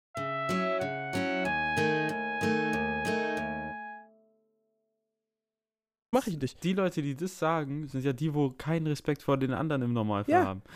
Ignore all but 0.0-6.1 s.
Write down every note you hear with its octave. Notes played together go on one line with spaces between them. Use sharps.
C#3 E5
F#3 C#4 E4
C#3 F#5
F#3 C#4 E4
D#2 G#5
D#3 A3 D#4
D#2 G#5
D#3 A3 D#4
D#2
D#3 A3 D#4
D#2